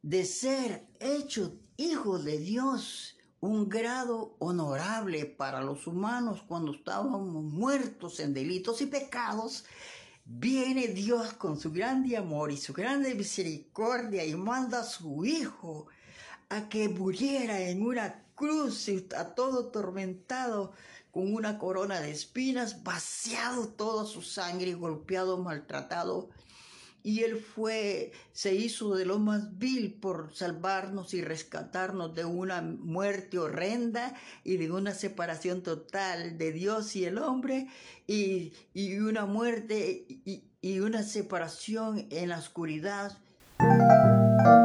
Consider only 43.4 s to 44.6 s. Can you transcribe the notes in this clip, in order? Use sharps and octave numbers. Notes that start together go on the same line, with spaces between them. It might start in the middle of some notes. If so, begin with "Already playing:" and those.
C3 E3 G3 A#3 A5
G5
F5
E5 G5
A#2 G3 A#3
G5
E3 A#3 D5 F5